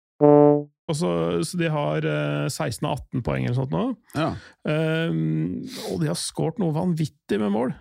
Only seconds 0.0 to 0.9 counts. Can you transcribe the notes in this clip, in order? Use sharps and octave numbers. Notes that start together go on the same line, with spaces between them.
D3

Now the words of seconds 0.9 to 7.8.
Også, så, de har eh, 16 av 18 poeng eller sånt nå. Ja. Um, og de har skåret noe vanvittig med mål.